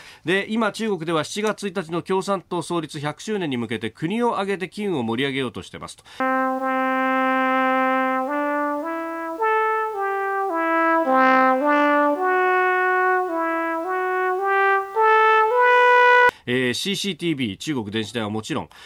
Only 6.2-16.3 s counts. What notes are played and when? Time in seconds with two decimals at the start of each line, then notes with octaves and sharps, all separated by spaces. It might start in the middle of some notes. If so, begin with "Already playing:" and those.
Already playing: C4
6.60 C4
8.28 D4
8.83 E4
9.39 A4
9.94 G4
10.50 E4
11.06 C4
11.61 D4
12.16 F#4
13.29 E4
13.85 F#4
14.39 G4
14.96 A4
15.51 B4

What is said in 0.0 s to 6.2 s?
で、今中国では7月1日の共産党創立100周年に向けて国を挙げて機運を盛り上げようとしてますと。